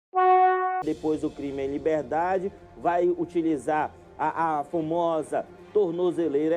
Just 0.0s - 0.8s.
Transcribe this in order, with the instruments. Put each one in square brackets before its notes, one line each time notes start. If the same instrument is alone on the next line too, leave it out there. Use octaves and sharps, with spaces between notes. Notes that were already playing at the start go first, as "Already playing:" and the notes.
[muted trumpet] F#4